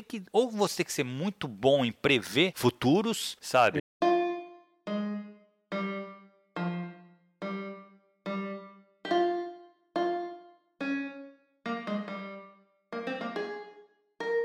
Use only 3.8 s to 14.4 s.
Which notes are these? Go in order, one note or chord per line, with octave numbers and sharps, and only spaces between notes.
F4
G#3
G3
F3
G3
G3
G4
F4
F4
C#4
A#3
G#3
G3
A#3
C4
A#3
G#4
A#4